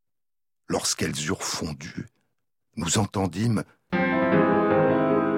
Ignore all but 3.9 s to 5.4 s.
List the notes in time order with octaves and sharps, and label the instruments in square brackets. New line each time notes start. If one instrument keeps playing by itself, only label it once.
[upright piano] F3 [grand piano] C4
[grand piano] E4
[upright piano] F3
[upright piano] E3 [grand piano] G#3
[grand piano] G#3
[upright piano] D#3 [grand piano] C4
[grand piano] E4
G#3